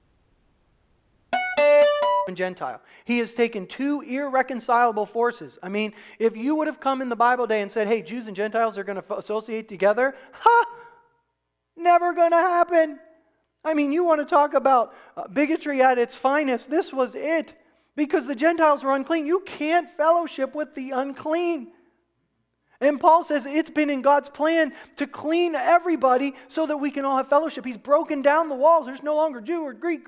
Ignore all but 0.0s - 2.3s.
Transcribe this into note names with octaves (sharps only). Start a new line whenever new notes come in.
F#5
D4
D5
B5